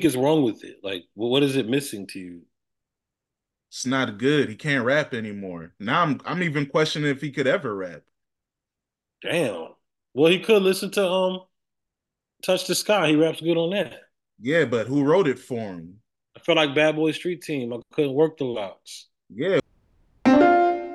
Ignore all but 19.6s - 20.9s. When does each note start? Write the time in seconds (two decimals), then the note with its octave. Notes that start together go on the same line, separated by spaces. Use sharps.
20.25 C4
20.33 D4
20.41 F4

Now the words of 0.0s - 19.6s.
is wrong with it? Like, what is it missing to you? It's not good. He can't rap anymore. Now I'm I'm even questioning if he could ever rap. Damn. Well, he could listen to um Touch the Sky. He raps good on that. Yeah, but who wrote it for him? I felt like Bad Boy Street Team. I couldn't work the locks. Yeah,